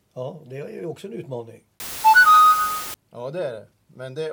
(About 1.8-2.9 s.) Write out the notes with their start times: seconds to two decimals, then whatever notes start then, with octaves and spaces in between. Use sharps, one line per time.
2.05 A5
2.15 F#6
2.25 D#6